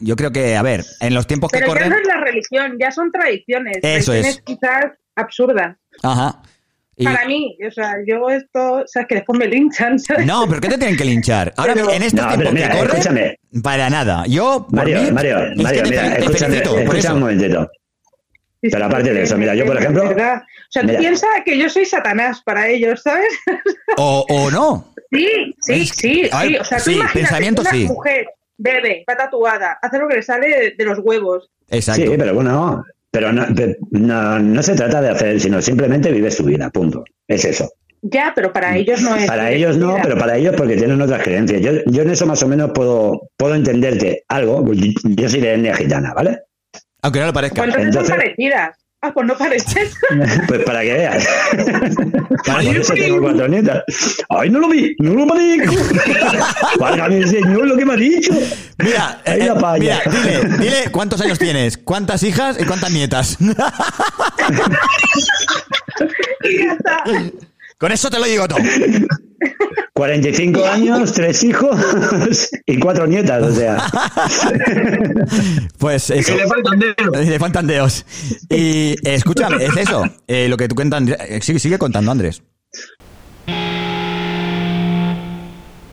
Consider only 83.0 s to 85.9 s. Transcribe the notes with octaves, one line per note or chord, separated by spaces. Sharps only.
F3 G#4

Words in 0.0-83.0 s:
Yo creo que, a ver, en los tiempos que Pero ya corren. no es la religión, ya son tradiciones. Eso es. quizás absurdas. Ajá. Y- Para mí, o sea, yo esto, o sea, que después me linchan, ¿sabes? No, pero ¿qué te tienen que linchar? Ahora, Pero- en estos No, tiempos pero mira, que escúchame. para nada. Yo, por Mario, mí, Mario, Mario, mira, te escúchame, escúchame un momentito. Pero aparte de eso, mira, yo por ejemplo. O sea, tú piensas que yo soy Satanás para ellos, ¿sabes? O, o no. Sí, sí, sí, ver, sí. O sea, tú sí, pensamiento una sí. mujer bebe, va tatuada, hace lo que le sale de, de los huevos. Exacto. Sí, pero bueno, pero no, no, no se trata de hacer, sino simplemente vives tu vida, punto. Es eso. Ya, pero para ellos no es. Para ellos no, pero para ellos porque tienen otras creencias. Yo, yo en eso más o menos puedo, puedo entenderte algo. pues Yo soy de etnia gitana, ¿vale? Aunque no lo parezca. Entonces, son parecidas. Ah, pues no parecen. Pues para que veas. Por eso tengo cuatro nietas. Ay, no lo vi, no lo parezco. Válgame, señor, lo que me ha dicho. Mira, Ahí eh, la palla. mira, dile, dile cuántos años tienes, cuántas hijas y cuántas nietas. Con eso te lo digo todo. 45 años, tres hijos y cuatro nietas, o sea. Pues eso. Que le faltan dedos. Le faltan dedos. Y escúchame, es eso. eh, lo que tú cuentas, eh, sigue, sigue contando, Andrés.